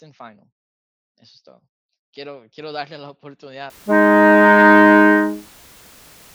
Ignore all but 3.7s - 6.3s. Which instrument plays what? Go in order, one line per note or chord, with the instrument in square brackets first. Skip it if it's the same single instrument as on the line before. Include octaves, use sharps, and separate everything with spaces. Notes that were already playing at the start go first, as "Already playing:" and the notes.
[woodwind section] G#3 D#4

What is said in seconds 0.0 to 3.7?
and final. Eso es todo. Quiero, quiero darle la oportunidad